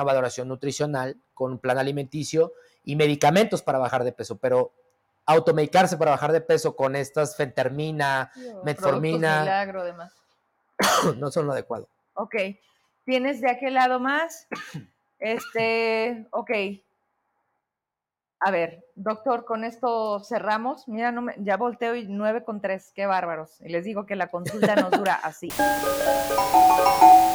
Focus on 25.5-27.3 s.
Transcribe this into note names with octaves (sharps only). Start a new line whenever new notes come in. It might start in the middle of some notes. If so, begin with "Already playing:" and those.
D4 D5
A4 C#5
D5
D4 C#5 E5
A4 C#5
G5 B5
E4 F#5 A5
A5 C#6
A4 C#5
G5 B5
E4 F#5 A5